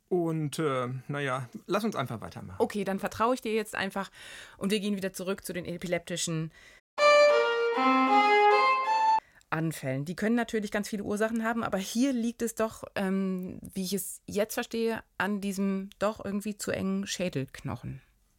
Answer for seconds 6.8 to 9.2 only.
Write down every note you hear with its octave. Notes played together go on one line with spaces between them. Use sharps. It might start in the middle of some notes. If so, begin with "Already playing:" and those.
D5
A#4
C4
G#4
C5
A5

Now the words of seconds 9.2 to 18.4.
Anfällen. Die können natürlich ganz viele Ursachen haben, aber hier liegt es doch, ähm, wie ich es jetzt verstehe, an diesem doch irgendwie zu engen Schädelknochen